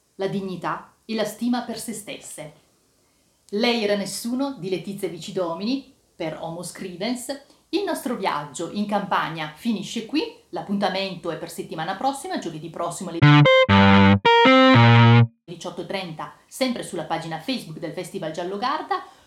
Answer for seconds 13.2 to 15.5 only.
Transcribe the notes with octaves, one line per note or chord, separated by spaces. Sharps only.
D3
C5
G2
A#4
C4
A#2